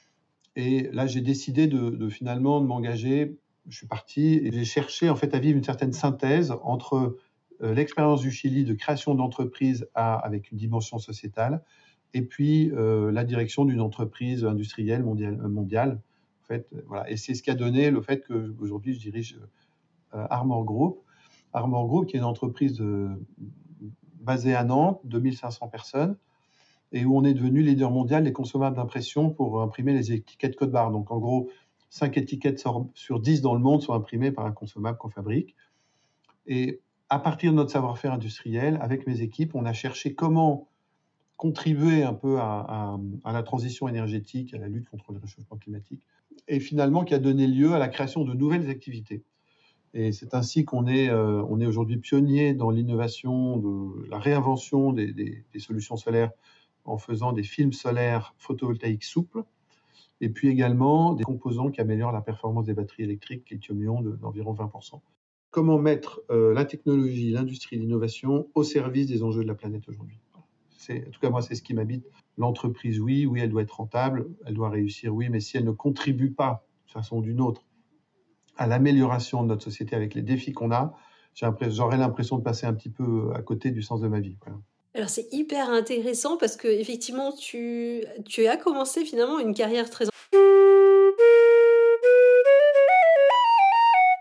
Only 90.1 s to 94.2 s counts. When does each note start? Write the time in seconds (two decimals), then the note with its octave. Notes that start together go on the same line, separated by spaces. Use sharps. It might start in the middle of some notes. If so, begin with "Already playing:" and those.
90.33 G4
91.18 A#4
92.03 B4
92.45 C#5
92.60 D5
92.74 C#5
92.88 F#5
93.03 E5
93.16 C#5
93.30 B5
93.44 A#5
93.59 G5
93.72 A#5
93.94 F#5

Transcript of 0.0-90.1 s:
Et là, j'ai décidé de, de finalement de m'engager. Je suis parti et j'ai cherché en fait à vivre une certaine synthèse entre euh, l'expérience du Chili de création d'entreprise avec une dimension sociétale et puis euh, la direction d'une entreprise industrielle mondiale. Euh, en fait, euh, voilà. Et c'est ce qui a donné le fait que aujourd'hui je dirige euh, Armor Group. Armor Group, qui est une entreprise euh, basée à Nantes, 2500 personnes, et où on est devenu leader mondial des consommables d'impression pour imprimer les étiquettes code barre. Donc en gros, 5 étiquettes sur 10 dans le monde sont imprimées par un consommable qu'on fabrique. Et à partir de notre savoir-faire industriel, avec mes équipes, on a cherché comment contribuer un peu à, à, la transition énergétique, à la lutte contre le réchauffement climatique, et finalement qui a donné lieu à la création de nouvelles activités. Et c'est ainsi qu'on est, euh, est aujourd'hui pionnier dans l'innovation, la réinvention des, des, des, solutions solaires en faisant des films solaires photovoltaïques souples, et puis également des composants qui améliorent la performance des batteries électriques lithium-ion d'environ 20%. Comment mettre euh, la technologie, l'industrie, l'innovation au service des enjeux de la planète aujourd'hui? En tout cas, moi, c'est ce qui m'habite. L'entreprise, oui, oui, elle doit être rentable, elle doit réussir, oui, mais si elle ne contribue pas, de façon ou d'une autre, à l'amélioration de notre société avec les défis qu'on a, j'aurais l'impression de passer un petit peu à côté du sens de ma vie. Alors c'est hyper intéressant parce que effectivement tu tu as commencé finalement une carrière très